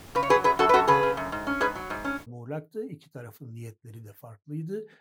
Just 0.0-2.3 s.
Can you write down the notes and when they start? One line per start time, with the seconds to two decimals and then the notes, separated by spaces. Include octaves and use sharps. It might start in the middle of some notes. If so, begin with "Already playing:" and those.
0.15 C#3 B4
0.23 C#5
0.29 F#3 G#4 B4
0.44 F#2 G#4 B4
0.59 F#2 F#4 A4
0.69 B4
0.73 F#2 F#4 A4
0.87 C#3 G#4 B4
1.03 C#3
1.17 F#2
1.32 G#2
1.47 C#4
1.60 G#2 G#4 B4
1.75 F#3
1.90 G#2
2.04 C#4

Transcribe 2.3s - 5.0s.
muğlaktı, iki tarafın niyetleri de farklıydı.